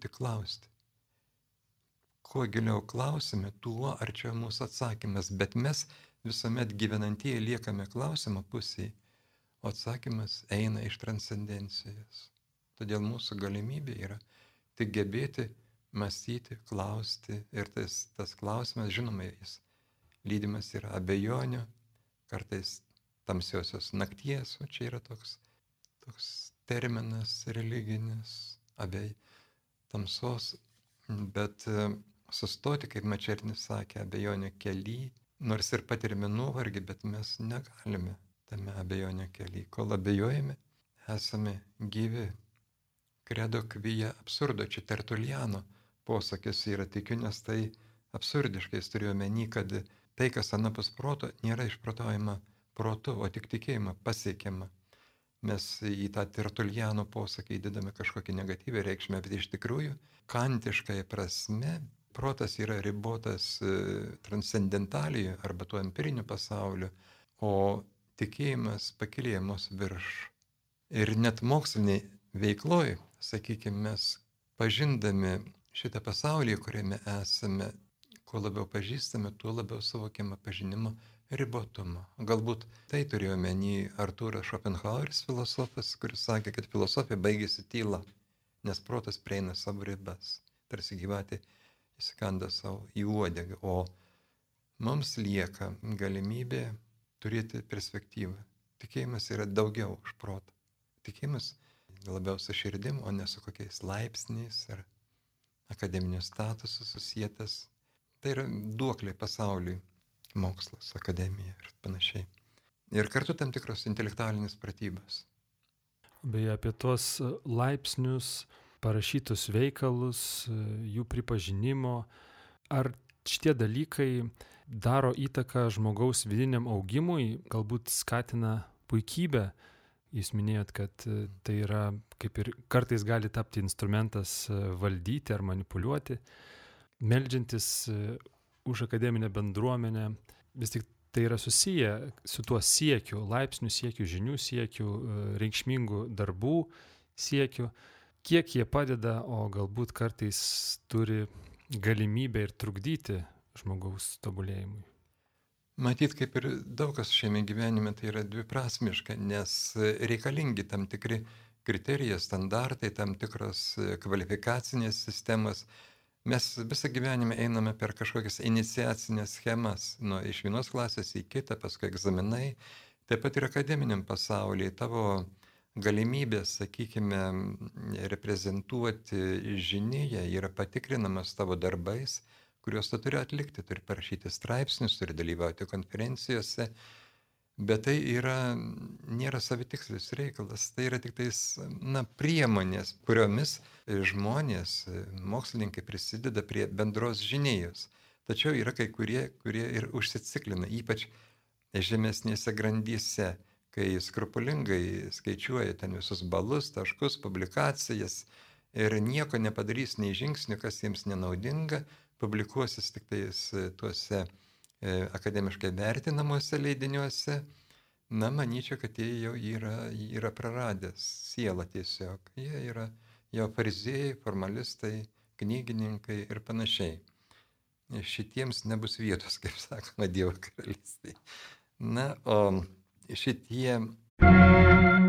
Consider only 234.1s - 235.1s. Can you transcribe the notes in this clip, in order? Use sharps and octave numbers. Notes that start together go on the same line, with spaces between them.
E1 F2 E3 F#3 F5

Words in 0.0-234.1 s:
tik klausti kuo giliau klausime, tuo arčiau mūsų atsakymas, bet mes visuomet gyvenantieji liekame klausimo pusėje, o atsakymas eina iš transcendencijos. Todėl mūsų galimybė yra tik gebėti mąstyti, klausti ir tas, tas klausimas, žinoma, jis lydimas yra abejonių, kartais tamsiosios nakties, o čia yra toks, toks terminas religinis, abej, tamsos Bet e, sustoti, kaip Mačernis sakė, abejonių keli, nors ir patirime nuovargį, bet mes negalime tame abejonio keli. Kol abejojame, esame gyvi. Kredo kvyja absurdo, čia tertuliano posakis yra tikiu, nes tai absurdiškai jis turėjo meni, kad tai, kas anapus proto, nėra išprotojama protu, o tik tikėjimą pasiekiama. Mes į tą tertuliano posakį įdedame kažkokią negatyvę reikšmę, bet iš tikrųjų, kantiškai prasme, protas yra ribotas e, transcendentalijų arba tuo empiriniu pasauliu, o tikėjimas pakilėjimus virš. Ir net moksliniai veikloj, sakykime, mes pažindami šitą pasaulį, kuriame esame, kuo labiau pažįstame, tuo labiau suvokiame pažinimo ribotumą. Galbūt tai turėjo menį Artūras Schopenhaueris filosofas, kuris sakė, kad filosofija baigėsi tyla, nes protas prieina savo ribas, tarsi gyvatė įsikanda savo į uodegą, o mums lieka galimybė turėti perspektyvą. Tikėjimas yra daugiau už protą. Tikėjimas labiau su širdim, o ne su kokiais laipsniais ar akademiniu statusu susijęs. Tai yra duoklė pasauliui mokslas, akademija ir panašiai. Ir kartu tam tikros intelektualinės pratybos. Beje, apie tuos laipsnius, parašytus veikalus, jų pripažinimo, ar šitie dalykai daro įtaką žmogaus vidiniam augimui, galbūt skatina puikybę. Jūs minėjot, kad tai yra kaip ir kartais gali tapti instrumentas valdyti ar manipuliuoti. Meldžiantis už akademinę bendruomenę, vis tik tai yra susiję su tuo siekiu, laipsnių siekiu, žinių siekiu, e, reikšmingų darbų siekiu, kiek jie padeda, o galbūt kartais turi galimybę ir trukdyti žmogaus tobulėjimui. Matyt, kaip ir daug kas šiame gyvenime, tai yra dviprasmiška, nes reikalingi tam tikri kriterijai, standartai, tam tikros kvalifikacinės sistemas, Mes visą gyvenimą einame per kažkokias iniciacinės schemas, nuo iš vienos klasės į kitą, paskui egzaminai, taip pat ir akademiniam pasaulyje tavo galimybės, sakykime, reprezentuoti žinėje yra patikrinamas tavo darbais, kuriuos tu turi atlikti, turi parašyti straipsnius, turi dalyvauti konferencijose, Bet tai yra, nėra savitikslis reikalas, tai yra tik tais, na, priemonės, kuriomis žmonės, mokslininkai prisideda prie bendros žinėjos. Tačiau yra kai kurie, kurie ir užsiciklina, ypač žemesnėse grandyse, kai skrupulingai skaičiuoja ten visus balus, taškus, publikacijas ir nieko nepadarys nei žingsnių, kas jiems nenaudinga, publikuosis tik tais tuose E, akademiškai vertinamuose leidiniuose, na, manyčiau, kad jie jau yra, yra praradęs sielą tiesiog. Jie yra jau farizėjai, formalistai, knygininkai ir panašiai. Šitiems nebus vietos, kaip sakoma, Dievo karalystėje. Na, o šitie